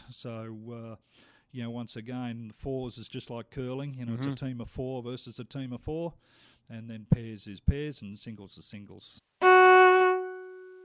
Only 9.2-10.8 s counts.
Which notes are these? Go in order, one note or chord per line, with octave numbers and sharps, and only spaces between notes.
F#4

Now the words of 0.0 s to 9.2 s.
So. Uh, you know, once again, fours is just like curling. You know, it's a team of four versus a team of four, and then pairs is pairs, and singles is singles.